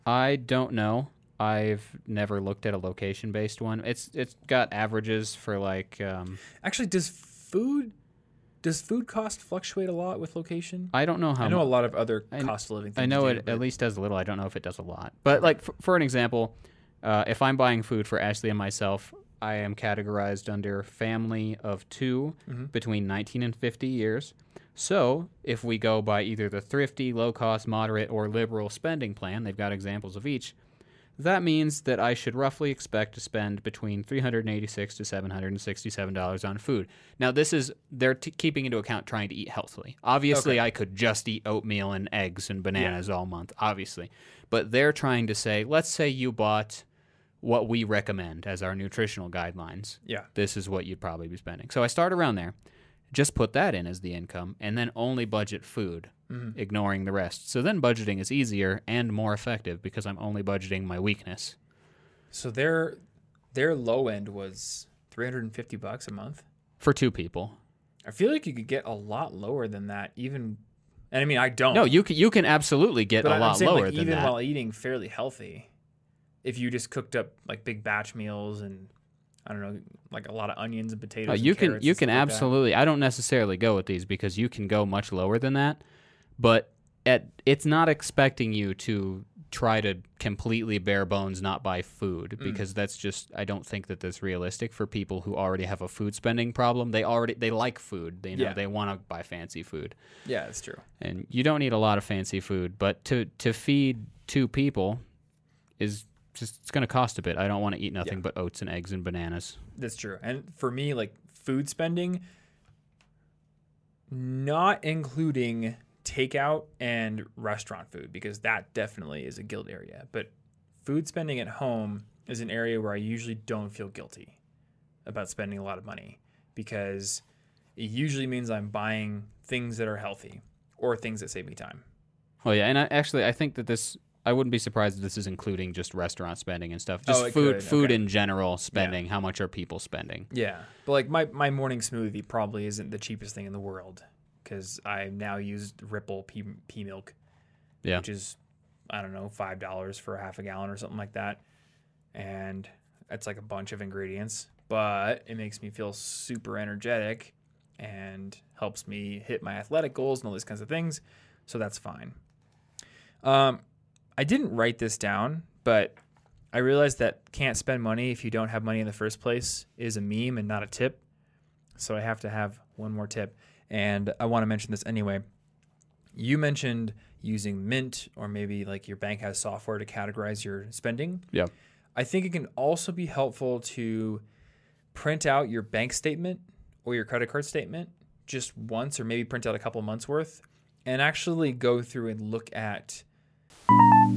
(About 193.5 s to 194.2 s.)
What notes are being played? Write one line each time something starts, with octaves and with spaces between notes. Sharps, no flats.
A#2 G3 B3 D4 B5
A#5
A5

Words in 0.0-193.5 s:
I don't know. I've never looked at a location based one. It's it's got averages for like um, Actually, does food does food cost fluctuate a lot with location? I don't know how I know a lot of other I- cost of living. Things I know do, it at least does a little. I don't know if it does a lot. But like for, for an example, uh, if I'm buying food for Ashley and myself, I am categorized under family of 2 Mm-hmm. between 19 and 50 years. So if we go by either the thrifty, low cost, moderate, or liberal spending plan, they've got examples of each. That means that I should roughly expect to spend between 386 to 767 dollars on food. Now, this is they're t- keeping into account trying to eat healthily. Obviously, Okay. I could just eat oatmeal and eggs and bananas all month, obviously, but they're trying to say, let's say you bought what we recommend as our nutritional guidelines. Yeah. This is what you'd probably be spending. So I start around there. Just put that in as the income and then only budget food, Mm-hmm. ignoring the rest. So then budgeting is easier and more effective because I'm only budgeting my weakness. So their their low end was 350 bucks a month. For two people. I feel like you could get a lot lower than that, even. And I mean, I don't. No, you can, you can absolutely get but a I'm lot saying, lower like, than even that. while eating fairly healthy, if you just cooked up like big batch meals and I don't know, like a lot of onions and potatoes. And you can you can stuff like that. absolutely. I don't necessarily go with these because you can go much lower than that, but at it's not expecting you to try to completely bare bones not buy food Mm. because that's just I don't think that that's realistic for people who already have a food spending problem. They already they like food. They know Yeah. they want to buy fancy food. Yeah, that's true. And you don't need a lot of fancy food, but to to feed two people is just it's going to cost a bit. I don't want to eat nothing Yeah. but oats and eggs and bananas. That's true. And for me, like food spending, not including takeout and restaurant food, because that definitely is a guilt area. But food spending at home is an area where I usually don't feel guilty about spending a lot of money because it usually means I'm buying things that are healthy or things that save me time. Oh yeah, and I, actually, I think that this. I wouldn't be surprised if this is including just restaurant spending and stuff. Just Oh, food, could, food okay. in general spending. How much are people spending? Yeah, but like my my morning smoothie probably isn't the cheapest thing in the world because I now use Ripple pea, pea milk, Yeah, which is I don't know five dollars for a half a gallon or something like that, and it's like a bunch of ingredients, but it makes me feel super energetic and helps me hit my athletic goals and all these kinds of things, so that's fine. Um, I didn't write this down, but I realized that can't spend money if you don't have money in the first place is a meme and not a tip. So I have to have one more tip. And I want to mention this anyway. You mentioned using Mint or maybe like your bank has software to categorize your spending. yeah, I think it can also be helpful to print out your bank statement or your credit card statement just once or maybe print out a couple months worth and actually go through and look at